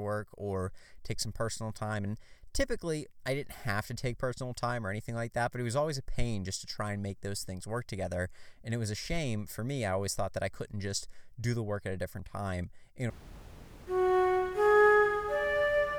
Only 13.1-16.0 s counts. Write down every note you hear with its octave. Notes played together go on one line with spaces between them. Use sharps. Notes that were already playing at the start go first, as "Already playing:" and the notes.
F#4
G#4
D5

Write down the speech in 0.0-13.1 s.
work or take some personal time. And typically, I didn't have to take personal time or anything like that, but it was always a pain just to try and make those things work together. And it was a shame for me. I always thought that I couldn't just do the work at a different time in